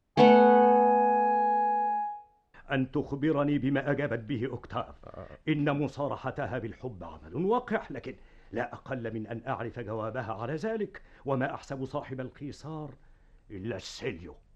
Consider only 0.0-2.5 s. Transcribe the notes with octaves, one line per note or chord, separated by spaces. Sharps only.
A3 B3 F#5 G#5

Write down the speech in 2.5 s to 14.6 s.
أن تخبرني بما أجابت به أوكتاف. إن مصارحتها بالحب عمل وقح لكن لا أقل من أن أعرف جوابها على ذلك. وما أحسب صاحب القيثار إلا سيليو